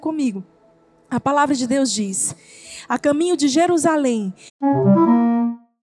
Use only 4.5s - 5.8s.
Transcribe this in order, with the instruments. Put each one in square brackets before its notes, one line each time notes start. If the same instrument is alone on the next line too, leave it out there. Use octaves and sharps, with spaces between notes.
[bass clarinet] C#4
C3
G3
E4
A#3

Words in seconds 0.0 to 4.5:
comigo. A palavra de Deus diz: A caminho de Jerusalém,